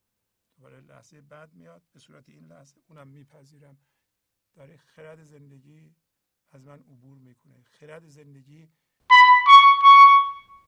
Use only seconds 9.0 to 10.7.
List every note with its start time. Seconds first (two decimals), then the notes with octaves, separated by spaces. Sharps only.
9.11 B5
9.47 C#6
9.83 C#6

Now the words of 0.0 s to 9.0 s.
دوباره لحظه بعد میاد به صورت این لحظه اونم میپذیرم. داره خرد زندگی از من عبور می‌کنه. خرد زندگی